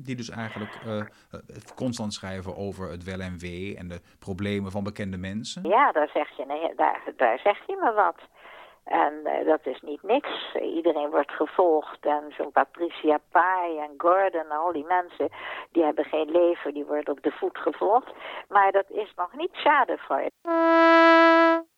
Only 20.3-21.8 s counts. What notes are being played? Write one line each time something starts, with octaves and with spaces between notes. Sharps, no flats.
E4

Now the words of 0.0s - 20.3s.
Die dus eigenlijk uh, constant schrijven over het wel en wee en de problemen van bekende mensen. Ja, daar zeg je, nee, daar, daar zeg je me wat. En uh, dat is niet niks. Iedereen wordt gevolgd. En zo'n Patricia Pai en Gordon al die mensen... die hebben geen leven, die worden op de voet gevolgd. Maar dat is nog niet schadevol.